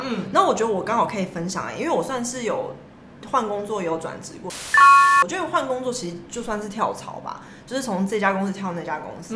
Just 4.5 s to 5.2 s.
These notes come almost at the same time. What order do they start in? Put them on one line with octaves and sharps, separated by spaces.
A6 C#6 F6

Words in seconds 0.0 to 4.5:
嗯，那我觉得我刚好可以分享，因为我算是有换工作，有转职过。